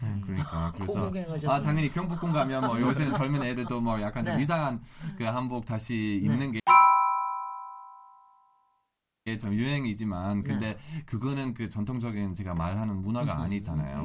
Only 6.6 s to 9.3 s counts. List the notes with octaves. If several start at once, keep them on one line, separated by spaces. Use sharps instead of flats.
G5 B5 C6 E6 D7